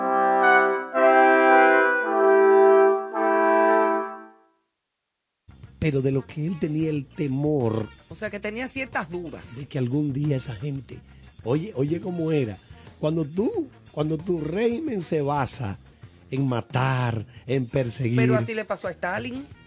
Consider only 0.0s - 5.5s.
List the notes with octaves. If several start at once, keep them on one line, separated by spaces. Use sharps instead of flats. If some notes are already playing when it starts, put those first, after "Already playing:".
Already playing: G3 C4 E4 G4
F#5
C4 E4 G4 E5
B4
A3 E4 G4
A3 E4 G4 A4
A4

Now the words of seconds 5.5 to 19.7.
pero de lo que él tenía el temor O sea, que tenía ciertas dudas. de que algún día esa gente, oye, oye cómo era, cuando tú, cuando tu régimen se basa en matar, en perseguir, Pero así le pasó a Stalin,